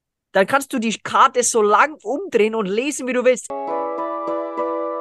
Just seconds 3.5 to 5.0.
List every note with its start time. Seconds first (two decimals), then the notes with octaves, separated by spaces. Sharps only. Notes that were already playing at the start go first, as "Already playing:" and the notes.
Already playing: C#4 G#4 C#5 E5
3.67 E4 B4 D5
3.98 E4 B4 D5
4.27 E4 B4 D5
4.57 E4 B4 D5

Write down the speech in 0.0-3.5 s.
dann kannst du die Karte so lang umdrehen und lesen, wie du willst.